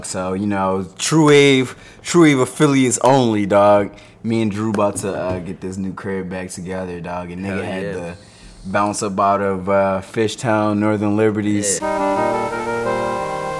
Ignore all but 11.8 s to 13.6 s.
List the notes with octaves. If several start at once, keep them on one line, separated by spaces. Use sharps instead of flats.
G3 D#4
D4
A#2 D#4
A4
A#2 A#4
A4
A#4
G3 C5
D#3